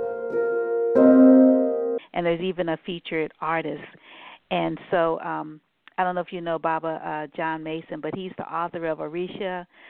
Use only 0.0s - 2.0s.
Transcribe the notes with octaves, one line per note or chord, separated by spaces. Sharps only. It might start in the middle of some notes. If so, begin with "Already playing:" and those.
Already playing: A#3 G4 C5
A#3 F4 A#4
A#3 C4 G4 C5 D#5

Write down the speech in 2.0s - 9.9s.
and there's even a featured artist. And so um, I don't know if you know Baba uh, John Mason, but he's the author of Orisha,